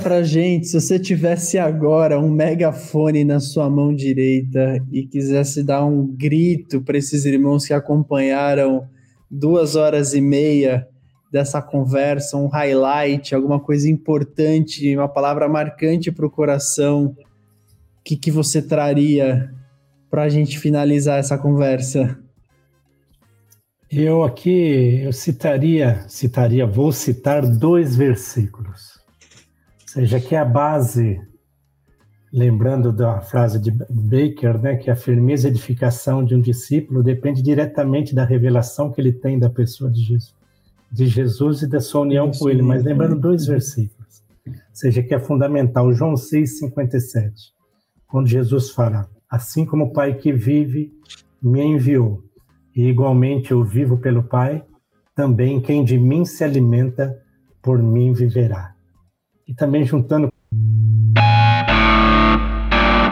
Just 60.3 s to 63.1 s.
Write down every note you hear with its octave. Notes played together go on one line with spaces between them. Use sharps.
A2
E2 G#5
G#1 D2 A2
G2 A#2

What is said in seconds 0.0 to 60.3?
pra gente, se você tivesse agora um megafone na sua mão direita e quisesse dar um grito para esses irmãos que acompanharam duas horas e meia dessa conversa, um highlight, alguma coisa importante, uma palavra marcante para o coração, o que, que você traria para a gente finalizar essa conversa? Eu aqui eu citaria, citaria, vou citar dois versículos. Ou seja, que é a base, lembrando da frase de Baker, né, que a firmeza e edificação de um discípulo depende diretamente da revelação que ele tem da pessoa de Jesus, de Jesus e da sua união com ele. Mas lembrando dois versículos. Ou seja, que é fundamental, João 6:57, quando Jesus fala: "Assim como o Pai que vive me enviou, e igualmente eu vivo pelo Pai, também quem de mim se alimenta, por mim viverá. E também juntando